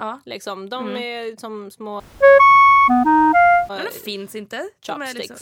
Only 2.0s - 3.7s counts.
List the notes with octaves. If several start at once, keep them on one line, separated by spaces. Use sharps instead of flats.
C#5
C#6
B3
D#4
F5